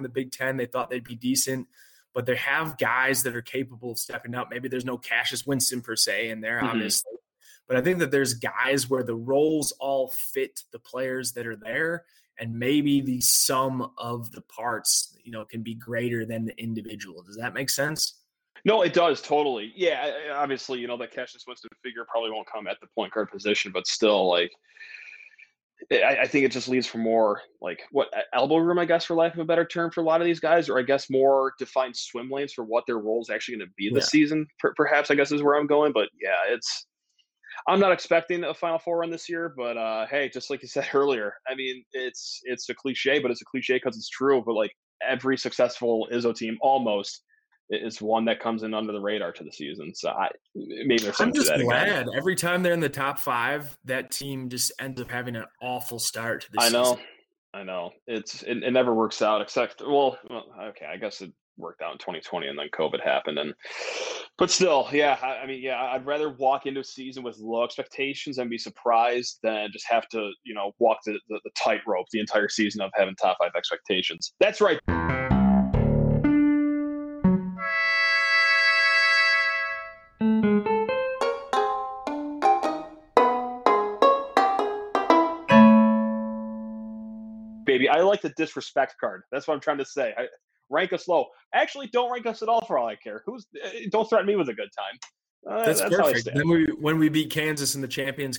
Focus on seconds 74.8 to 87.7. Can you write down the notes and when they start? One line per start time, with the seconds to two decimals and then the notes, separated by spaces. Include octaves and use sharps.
74.88 E2
75.09 C3
75.30 C2
75.73 D1
76.24 D4
77.24 F#3
77.59 C#5 E5
80.21 A3
80.43 G#3
80.66 A4
80.89 C5
81.21 A#4 C#5
81.53 C4 G#4
82.07 D4
82.42 F4 G#4 G5
82.63 E3 D#4 D#5
83.17 B3
83.66 G#3
84.02 C#5
84.37 G4
84.59 G#4
84.95 G4
85.10 E4
85.49 A3 C#5 B5 D#7